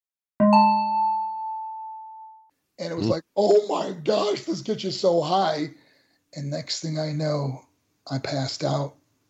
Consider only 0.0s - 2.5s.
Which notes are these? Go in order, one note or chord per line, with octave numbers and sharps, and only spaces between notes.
G#3
A5